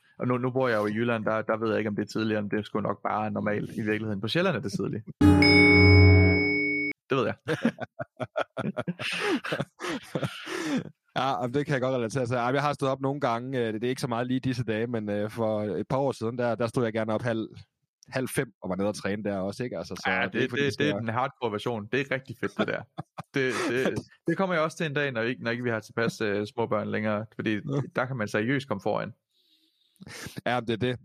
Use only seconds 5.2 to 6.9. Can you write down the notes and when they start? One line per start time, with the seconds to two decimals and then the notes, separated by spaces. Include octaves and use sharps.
5.21 F#2 D4 G#4
5.42 C#7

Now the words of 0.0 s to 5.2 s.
Og nu, nu bor jeg jo i Jylland, der, der ved jeg ikke, om det er tidligere, om det er sgu nok bare normalt i virkeligheden. På Sjælland er det tidligt.